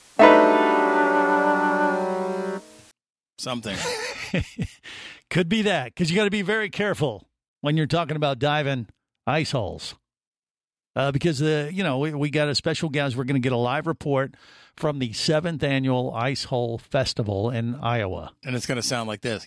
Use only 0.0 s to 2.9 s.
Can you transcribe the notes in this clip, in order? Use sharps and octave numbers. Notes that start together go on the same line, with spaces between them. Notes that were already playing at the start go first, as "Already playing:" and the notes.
F#3 G3 A3 D4 D#4 B4 E5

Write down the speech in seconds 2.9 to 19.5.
Something. Could be that because you got to be very careful when you're talking about diving ice holes. Uh, because the you know we, we got a special guest. We're going to get a live report from the seventh annual Ice Hole Festival in Iowa. and it's going to sound like this.